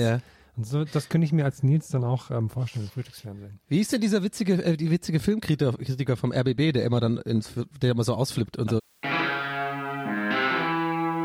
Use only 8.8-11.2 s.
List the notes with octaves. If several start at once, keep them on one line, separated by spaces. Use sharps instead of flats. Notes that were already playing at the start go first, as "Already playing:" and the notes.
C#3
E3
C#3
G#2
C3
F3
E3